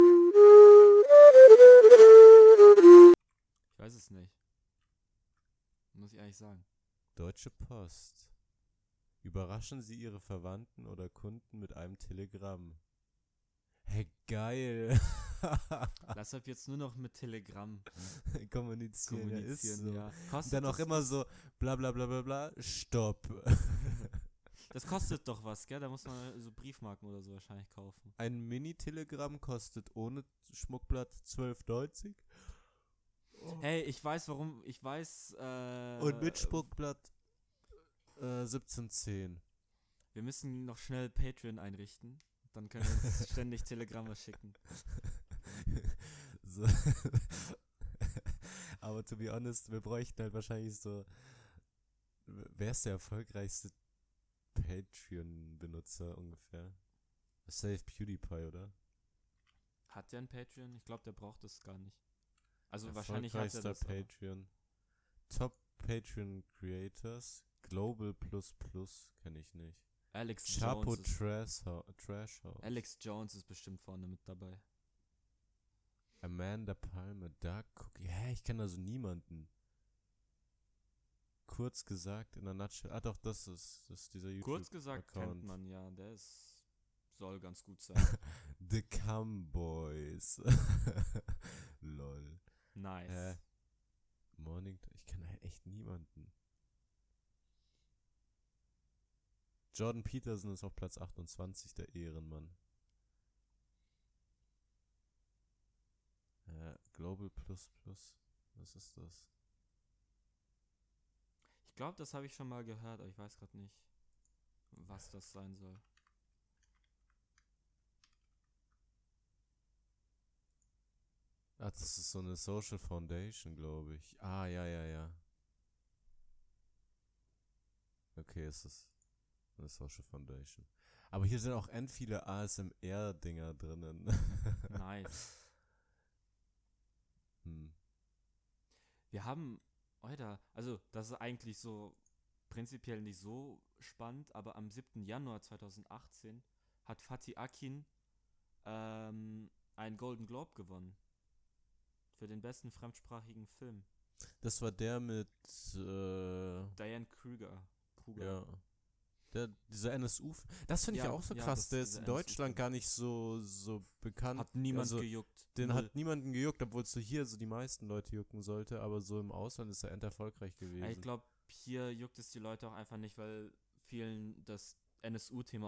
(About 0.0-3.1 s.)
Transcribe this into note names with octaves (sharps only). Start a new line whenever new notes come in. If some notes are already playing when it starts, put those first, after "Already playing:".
Already playing: F4
G#4
C5
D5
C5
A4
B4
A4
B4
A4
G#4
G#4
F4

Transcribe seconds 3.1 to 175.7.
Ich weiß es nicht. Muss ich ehrlich sagen. Deutsche Post. Überraschen Sie Ihre Verwandten oder Kunden mit einem Telegramm. Hey, geil. Lass ab jetzt nur noch mit Telegram kommunizieren, ja, ist kommunizieren, so. ja. Kostet dann auch immer so, bla bla bla bla bla, stopp. Das kostet doch was, gell? Da muss man so Briefmarken oder so wahrscheinlich kaufen. Ein Mini-Telegramm kostet ohne Schmuckblatt 12,90 Hey, ich weiß, warum. Ich weiß. Äh, und mit Schmuckblatt äh, 17,10. Wir müssen noch schnell Patreon einrichten. Dann können wir uns ständig Telegramme schicken. so. Aber to be honest, wir bräuchten halt wahrscheinlich so. Wer ist der erfolgreichste Patreon-Benutzer ungefähr? Safe PewDiePie, oder? Hat der ein Patreon? Ich glaube, der braucht es gar nicht. Also wahrscheinlich hat er das. aber- Patreon. Top Patreon Creators. Global Plus Plus kenne ich nicht. Alex Chapo Jones. Ist, Trash, Ho- Trash House. Alex Jones ist bestimmt vorne mit dabei. Amanda Palmer, Dark Cookie. Hä, ich kenne also niemanden. Kurz gesagt, in der Nutshell. Ah, doch, das ist, das ist dieser YouTube. Kurz gesagt kennt Account. man ja, der ist. Soll ganz gut sein. The Cam Boys. Lol. nice. Hä? Morning. Ich kenne halt echt niemanden. Jordan Peterson ist auf Platz 28, der Ehrenmann. Ja, Global Plus Plus. Was ist das? Ich glaube, das habe ich schon mal gehört, aber ich weiß gerade nicht, was das sein soll. Ah, das ist so eine Social Foundation, glaube ich. Ah, ja, ja, ja. Okay, es ist eine Social Foundation. Aber hier sind auch end viele ASMR-Dinger drinnen. Nice. hm. Wir haben heute, also das ist eigentlich so prinzipiell nicht so spannend, aber am 7. Januar 2018 hat Fatih Akin ähm, einen Golden Globe gewonnen. Für den besten fremdsprachigen Film. Das war der mit, äh, Diane Kruger. Kruger. ja. Der, dieser NSU. Das finde ich Ja, auch so ja, krass. Der ist in Deutschland gar nicht so, so bekannt. Hat niemand also, gejuckt. Den Null. hat niemanden gejuckt, obwohl es so hier so die meisten Leute jucken sollte. Aber so im Ausland ist er end erfolgreich gewesen. Ja, ich glaube, hier juckt es die Leute auch einfach nicht, weil vielen das NSU-Thema